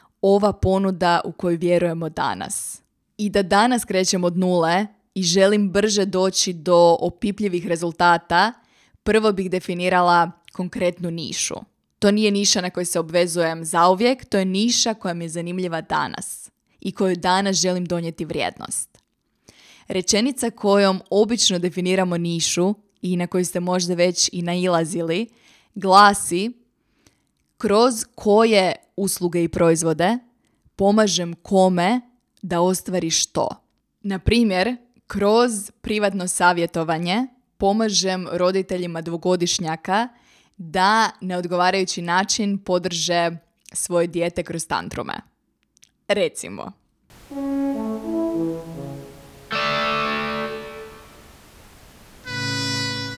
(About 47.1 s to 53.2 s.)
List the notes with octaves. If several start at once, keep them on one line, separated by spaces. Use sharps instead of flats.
C#4
A3
E4
E3
C#3
A3 D5
A2 C#3 B4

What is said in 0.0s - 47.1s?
ova ponuda u koju vjerujemo danas. I da danas krećemo od nule i želim brže doći do opipljivih rezultata, prvo bih definirala konkretnu nišu. To nije niša na kojoj se obvezujem zauvijek, to je niša koja mi je zanimljiva danas i koju danas želim donijeti vrijednost. Rečenica kojom obično definiramo nišu i na koju ste možda već i nailazili glasi kroz koje usluge i proizvode pomažem kome da ostvari što. Na primjer, kroz privatno savjetovanje pomažem roditeljima dvogodišnjaka da na odgovarajući način podrže svoje dijete kroz tantrume. Recimo.